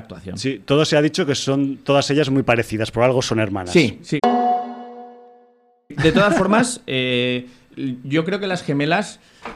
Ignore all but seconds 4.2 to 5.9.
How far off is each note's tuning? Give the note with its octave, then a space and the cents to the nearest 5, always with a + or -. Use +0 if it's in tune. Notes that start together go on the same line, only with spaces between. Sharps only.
B3 -30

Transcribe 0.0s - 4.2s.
actuación. Sí, todo se ha dicho que son todas ellas muy parecidas, por algo son hermanas. Sí, sí.